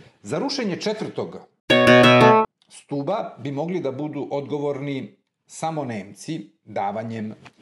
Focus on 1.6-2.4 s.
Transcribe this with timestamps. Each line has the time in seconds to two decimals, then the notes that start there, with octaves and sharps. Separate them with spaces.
1.70 B2 C#5
1.87 B2
2.03 B2 E5
2.21 A3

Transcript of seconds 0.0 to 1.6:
Za rušenje četvrtog